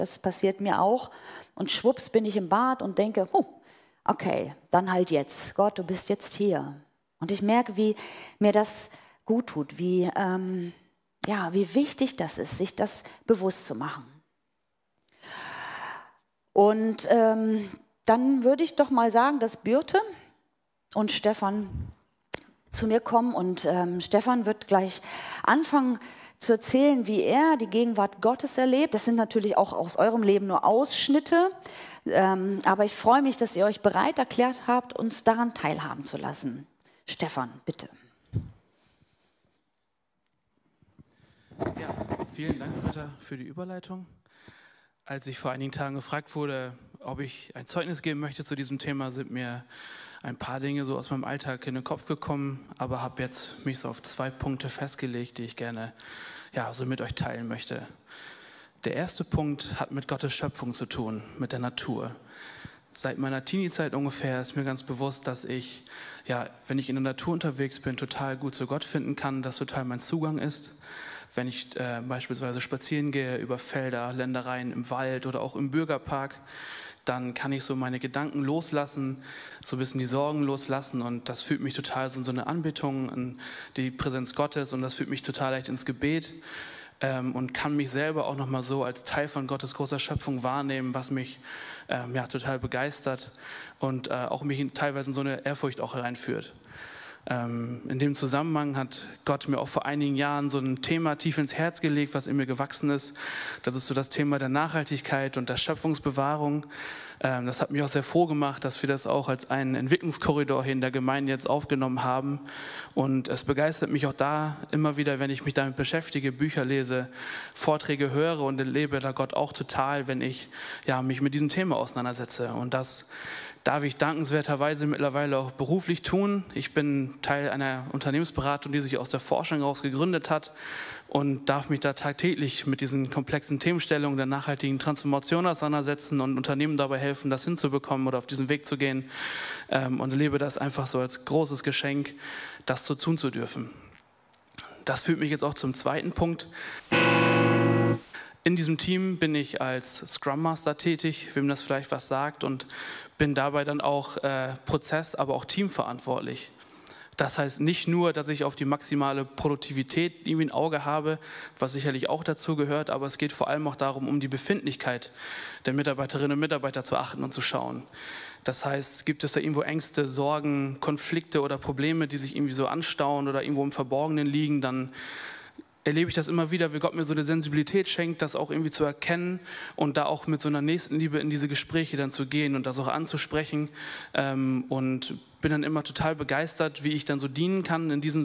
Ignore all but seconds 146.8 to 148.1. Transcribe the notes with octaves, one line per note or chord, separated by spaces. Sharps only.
A#2 E3 C#4 B4 C5